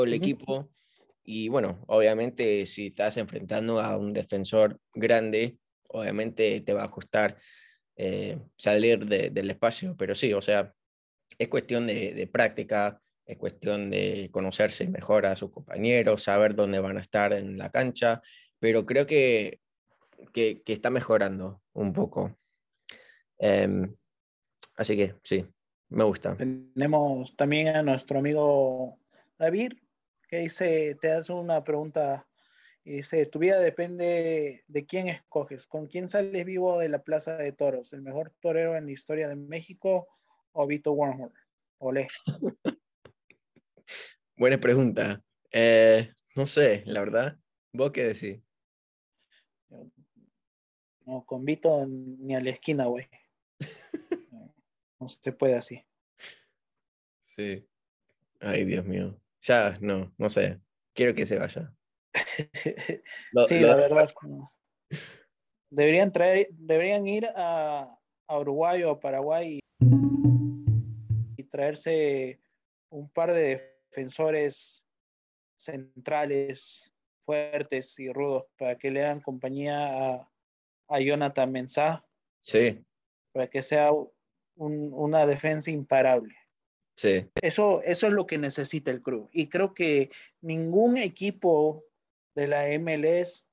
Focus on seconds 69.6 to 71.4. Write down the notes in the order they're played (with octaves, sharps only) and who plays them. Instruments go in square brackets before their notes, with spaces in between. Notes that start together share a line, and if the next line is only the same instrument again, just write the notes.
[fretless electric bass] B2 C4
C#4
C#4
D4
B2 D4
A2
A2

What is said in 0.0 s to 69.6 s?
el uh -huh. equipo y bueno, obviamente si estás enfrentando a un defensor grande, obviamente te va a costar eh, salir de, del espacio, pero sí, o sea, es cuestión de, de, práctica, es cuestión de conocerse mejor a sus compañeros, saber dónde van a estar en la cancha, pero creo que, que, está mejorando un poco. Eh, así que sí, me gusta. Tenemos también a nuestro amigo David, que dice, te hace una pregunta, dice, tu vida depende de quién escoges, con quién sales vivo de la Plaza de Toros, el mejor torero en la historia de México o Vito Warhol. Olé. Buena pregunta. Eh, no sé, la verdad. ¿Vos qué decís? No, con Vito ni a la esquina, güey. No, no se puede así. Sí. Ay, Dios mío. Ya, no, no sé. Quiero que se vaya. lo, sí, lo la verdad. Deberían traer, deberían ir a, a, Uruguay o a Paraguay